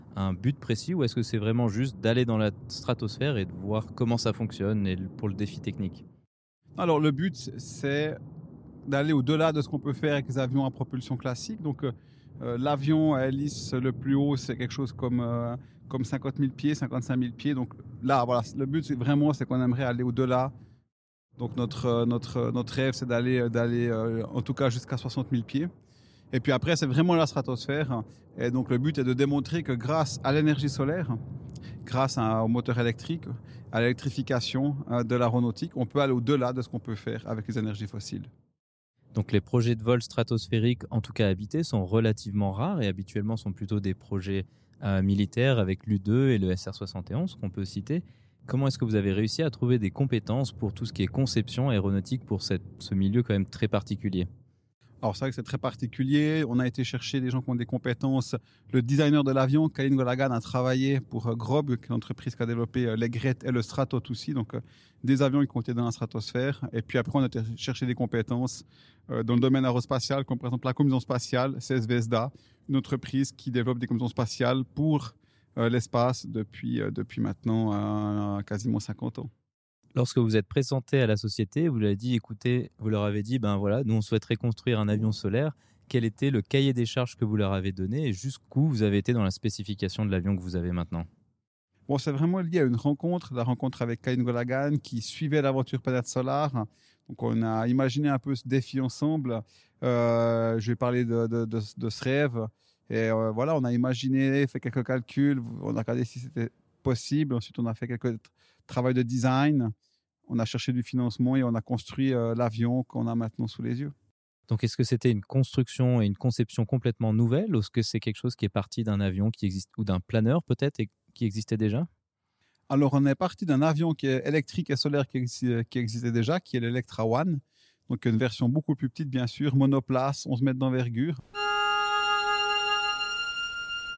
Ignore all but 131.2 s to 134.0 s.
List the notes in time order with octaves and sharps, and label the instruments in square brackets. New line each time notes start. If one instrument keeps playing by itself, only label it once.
[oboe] G#4 [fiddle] F6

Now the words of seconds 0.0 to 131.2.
un but précis ou est-ce que c'est vraiment juste d'aller dans la stratosphère et de voir comment ça fonctionne et pour le défi technique? Alors le but, c'est d'aller au-delà de ce qu'on peut faire avec les avions à propulsion classique. Donc, euh, euh, l'avion à hélice le plus haut, c'est quelque chose comme euh, comme 50 000 pieds, 55 000 pieds. Donc là, voilà, le but vraiment, c'est qu'on aimerait aller au-delà. Donc notre notre notre rêve, c'est d'aller d'aller en tout cas jusqu'à 60 000 pieds. Et puis après, c'est vraiment la stratosphère. Et donc le but est de démontrer que grâce à l'énergie solaire, grâce à, au moteur électrique, à l'électrification euh, de l'aéronautique, on peut aller au-delà de ce qu'on peut faire avec les énergies fossiles. Donc les projets de vol stratosphériques, en tout cas habités, sont relativement rares et habituellement sont plutôt des projets euh, militaires avec l'U2 et le SR-71 qu'on peut citer. Comment est-ce que vous avez réussi à trouver des compétences pour tout ce qui est conception aéronautique pour ce milieu quand même très particulier? Alors c'est vrai que c'est très particulier. On a été chercher des gens qui ont des compétences. Le designer de l'avion, Kain Golagan, a travaillé pour euh, Grob, qui est l'entreprise qui a développé euh, l'Egret et le Stratot aussi, donc euh, des avions qui été dans la stratosphère. Et puis après, on a été chercher des compétences dans le domaine aérospatial, comme par exemple la commission spatiale, CSVSDA, une entreprise qui développe des commissions spatiales pour l'espace depuis depuis maintenant quasiment 50 ans. Lorsque vous êtes présenté à la société, vous leur avez dit, écoutez, vous leur avez dit, ben voilà, nous on souhaiterait construire un avion solaire. Quel était le cahier des charges que vous leur avez donné et jusqu'où vous avez été dans la spécification de l'avion que vous avez maintenant? Bon, c'est vraiment lié à une rencontre, la rencontre avec Kain Golagan qui suivait l'aventure Planète Solar. Donc, on a imaginé un peu ce défi ensemble. Euh, je vais parler de, ce rêve. Et euh, voilà, on a imaginé, fait quelques calculs, on a regardé si c'était possible. Ensuite, on a fait quelques travaux de design on a cherché du financement et on a construit euh, l'avion qu'on a maintenant sous les yeux. Donc, est-ce que c'était une construction et une conception complètement nouvelle ou est-ce que c'est quelque chose qui est parti d'un avion qui existe ou d'un planeur peut-être et qui existait déjà? Alors, on est parti d'un avion qui est électrique et solaire qui, existait déjà, qui est l'Electra One. Donc, une version beaucoup plus petite, bien sûr, monoplace, 11 mètres d'envergure.